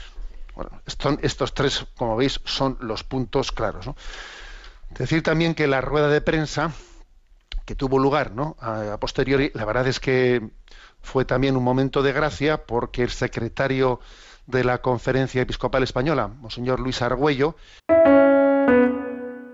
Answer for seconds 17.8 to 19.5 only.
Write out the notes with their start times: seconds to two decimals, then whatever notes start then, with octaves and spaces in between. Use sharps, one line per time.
17.89 E4
18.05 C#4
18.68 B3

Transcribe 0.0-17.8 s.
Bueno, estos tres, como veis, son los puntos claros. Decir también que la rueda de prensa que tuvo lugar ¿no? a, posteriori, la verdad es que fue también un momento de gracia porque el secretario de la Conferencia Episcopal Española, Monseñor Luis Argüello,